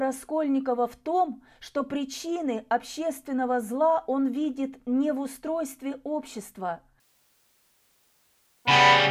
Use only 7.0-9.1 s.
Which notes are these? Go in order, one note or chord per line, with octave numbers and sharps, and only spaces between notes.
C#3 G3 B3 B5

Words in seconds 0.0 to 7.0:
Раскольникова в том, что причины общественного зла он видит не в устройстве общества,